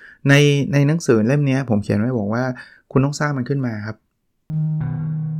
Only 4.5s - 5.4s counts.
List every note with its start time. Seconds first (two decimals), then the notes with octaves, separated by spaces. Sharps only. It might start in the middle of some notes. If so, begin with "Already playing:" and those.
Already playing: D#3
4.81 B2